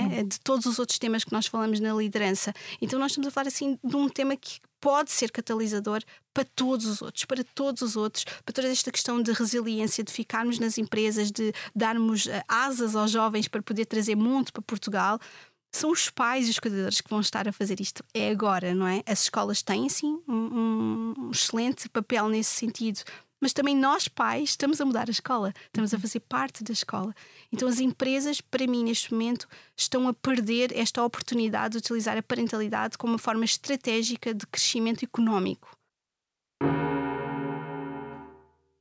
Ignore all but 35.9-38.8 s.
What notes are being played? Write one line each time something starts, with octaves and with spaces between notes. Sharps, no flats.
D#2 C#3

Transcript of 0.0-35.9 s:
Sim. De todos os outros temas que nós falamos na liderança liderança. Então nós estamos a falar assim de um tema que pode ser catalisador para todos os outros, para todos os outros, para toda esta questão de resiliência, de ficarmos nas empresas, de darmos eh, asas aos jovens para poder trazer mundo para Portugal. São os pais e os cuidadores que vão estar a fazer isto. É agora, não é? As escolas têm, sim, um, um excelente papel nesse sentido mas também nós, pais, estamos a mudar a escola, estamos a fazer parte da escola. Então, as empresas, para mim, neste momento, estão a perder esta oportunidade de utilizar a parentalidade como uma forma estratégica de crescimento económico.